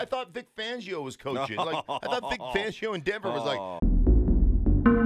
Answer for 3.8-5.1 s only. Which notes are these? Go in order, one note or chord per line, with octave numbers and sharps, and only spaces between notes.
D#1
A1
D#1
F#1
A#3